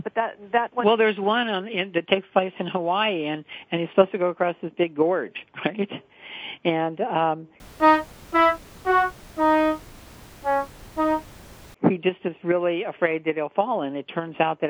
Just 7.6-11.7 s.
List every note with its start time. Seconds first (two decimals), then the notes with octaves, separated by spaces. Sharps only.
7.80 D#4
8.33 E4
8.86 F#4
9.38 D#4
10.44 C#4
10.97 D#4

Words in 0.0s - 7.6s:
but that that one. Well, there's one on, in, that takes place in Hawaii, and and he's supposed to go across this big gorge, right? And um,